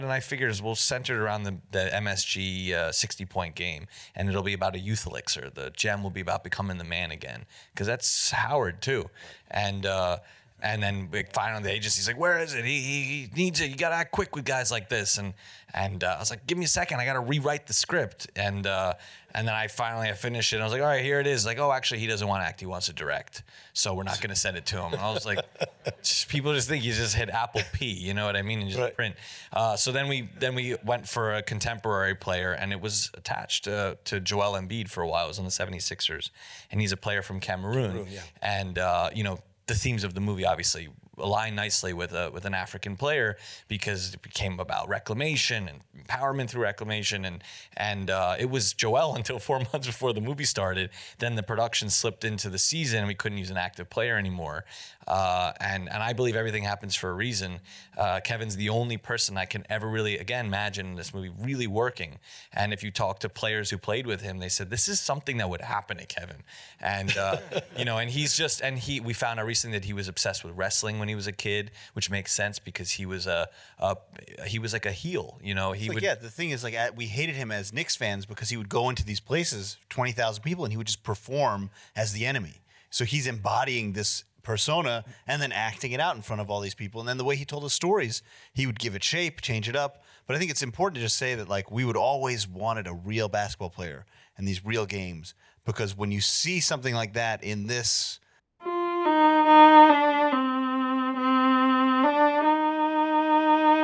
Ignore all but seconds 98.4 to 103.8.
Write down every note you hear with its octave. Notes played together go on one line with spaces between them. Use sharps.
F4
D#4
D#4
D4
C4
C4
D4
D#4